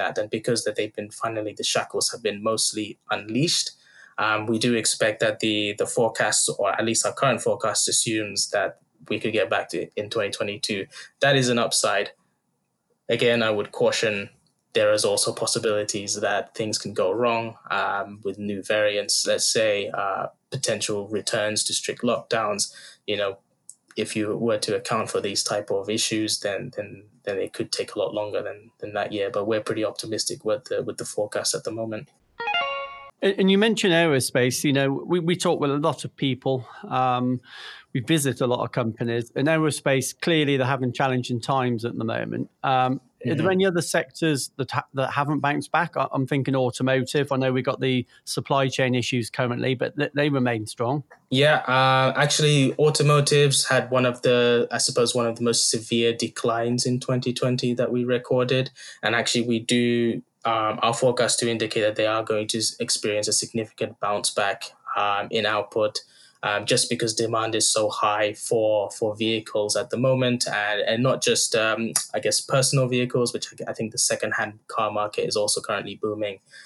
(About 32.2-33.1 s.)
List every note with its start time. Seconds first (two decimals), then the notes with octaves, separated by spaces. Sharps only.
32.40 A#4
32.47 G#5
32.54 F5
32.61 C#5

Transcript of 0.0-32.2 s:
that. And because that they've been finally, the shackles have been mostly unleashed. Um, we do expect that the the forecast, or at least our current forecast, assumes that we could get back to in 2022. That is an upside. Again, I would caution there is also possibilities that things can go wrong um, with new variants. Let's say uh, potential returns to strict lockdowns. You know, if you were to account for these type of issues, then then then it could take a lot longer than, than that year. But we're pretty optimistic with the with the forecast at the moment.